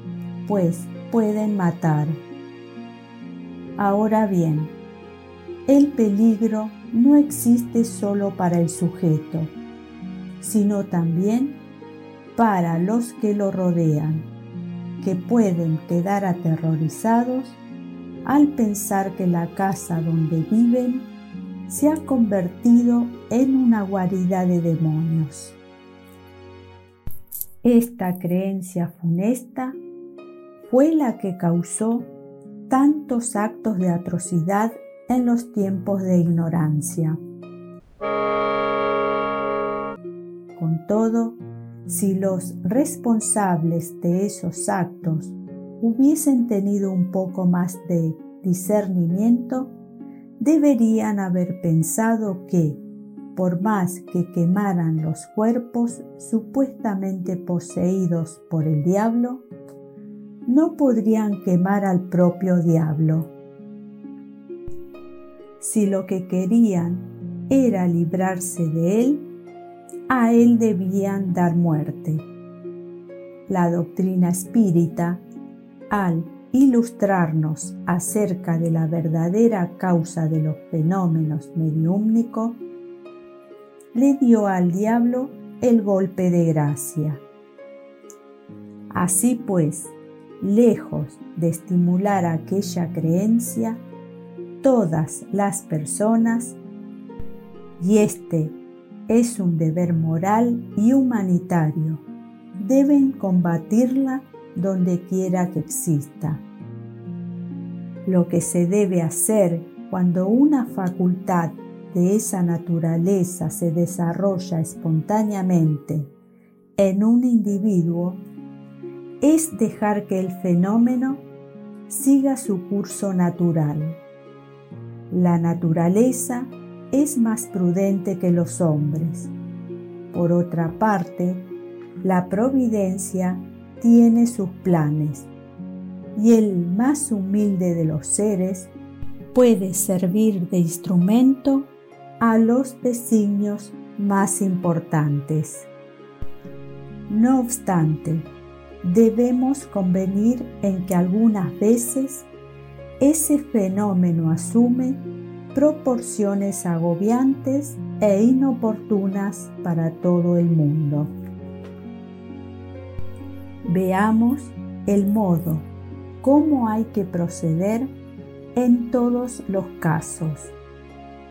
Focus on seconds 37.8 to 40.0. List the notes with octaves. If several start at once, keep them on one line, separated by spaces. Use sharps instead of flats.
C#3 G#3 A#4 C#5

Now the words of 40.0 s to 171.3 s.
Con todo, si los responsables de esos actos hubiesen tenido un poco más de discernimiento, deberían haber pensado que por más que quemaran los cuerpos supuestamente poseídos por el diablo, no podrían quemar al propio diablo. Si lo que querían era librarse de él, a él debían dar muerte. La doctrina espírita, al ilustrarnos acerca de la verdadera causa de los fenómenos mediúmnicos, le dio al diablo el golpe de gracia. Así pues, lejos de estimular aquella creencia, todas las personas, y este es un deber moral y humanitario, deben combatirla donde quiera que exista. Lo que se debe hacer cuando una facultad de esa naturaleza se desarrolla espontáneamente en un individuo es dejar que el fenómeno siga su curso natural. La naturaleza es más prudente que los hombres. Por otra parte, la providencia tiene sus planes y el más humilde de los seres puede servir de instrumento a los designios más importantes. No obstante, debemos convenir en que algunas veces ese fenómeno asume proporciones agobiantes e inoportunas para todo el mundo. Veamos el modo, cómo hay que proceder en todos los casos.